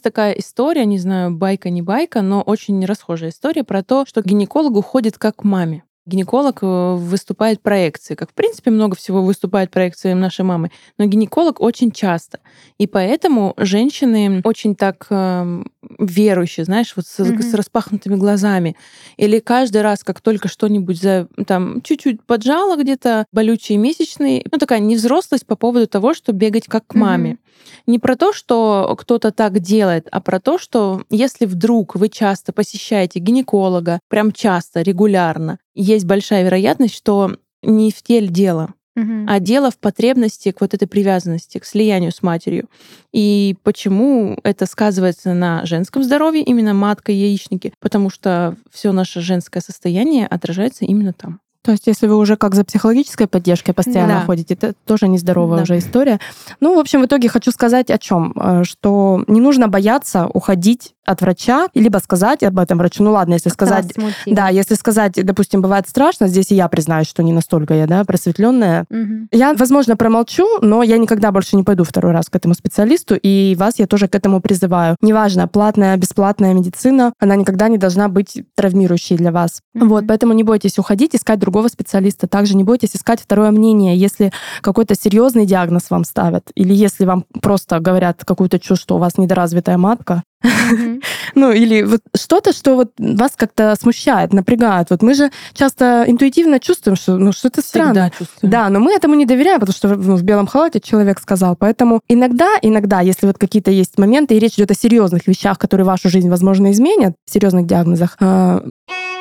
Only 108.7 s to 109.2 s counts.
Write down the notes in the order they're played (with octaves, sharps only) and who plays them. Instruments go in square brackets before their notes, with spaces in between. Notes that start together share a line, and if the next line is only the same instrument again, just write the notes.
[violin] F#4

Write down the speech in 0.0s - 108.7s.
такая история, не знаю, байка, не байка, но очень расхожая история про то, что гинекологу ходит как к маме гинеколог э, выступает проекции, как в принципе много всего выступает проекции нашей мамы, но гинеколог очень часто. И поэтому женщины очень так верующие, знаешь, вот с, mm-hmm. с распахнутыми глазами. Или каждый раз, как только что-нибудь за, там чуть-чуть поджало где-то, болючие месячные, ну такая невзрослость по поводу того, что бегать как к маме. Mm-hmm. Не про то, что кто-то так делает, а про то, что если вдруг вы часто посещаете гинеколога, прям часто, регулярно, есть большая вероятность, что не в теле дело, угу. а дело в потребности к вот этой привязанности, к слиянию с матерью. И почему это сказывается на женском здоровье, именно матка, яичники? Потому что все наше женское состояние отражается именно там. То есть, если вы уже как за психологической поддержкой постоянно да. ходите, это тоже нездоровая да. уже история. Ну, в общем, в итоге хочу сказать о чем, э, что не нужно бояться уходить от врача, либо сказать об этом врачу. Ну ладно, если сказать... Да, если сказать, допустим, бывает страшно, здесь и я признаюсь, что не настолько я, да, просветленная. Угу. Я, возможно, промолчу, но я никогда больше не пойду второй раз к этому специалисту, и вас я тоже к этому призываю. Неважно, платная, бесплатная медицина, она никогда не должна быть травмирующей для вас. Угу. Вот, поэтому не бойтесь уходить, искать другого специалиста. Также не бойтесь искать второе мнение, если какой-то серьезный диагноз вам ставят, или если вам просто говорят какую-то чушь, что у вас недоразвитая матка, Ну, или вот что-то, что вот вас как-то смущает, напрягает. Вот мы же часто интуитивно чувствуем, что ну что-то странно. чувствуем. Да, но мы этому не доверяем, потому что ну, в белом халате человек сказал. Поэтому иногда, иногда, если вот какие-то есть моменты, и речь идет о серьезных вещах, которые вашу жизнь, возможно, изменят, серьезных диагнозах, э,